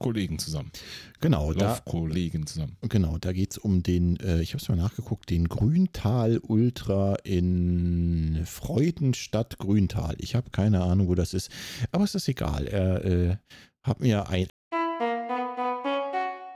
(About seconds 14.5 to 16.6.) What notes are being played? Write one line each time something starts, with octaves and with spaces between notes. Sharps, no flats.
E4
A#3
B3
B3
C#4
F#4